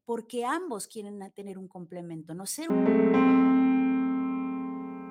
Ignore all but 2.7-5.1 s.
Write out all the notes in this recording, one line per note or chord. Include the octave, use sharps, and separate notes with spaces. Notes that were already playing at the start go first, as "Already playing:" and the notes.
Already playing: F#3 G#3 C4
A3
C4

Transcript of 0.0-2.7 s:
porque ambos quieren tener un complemento, no ser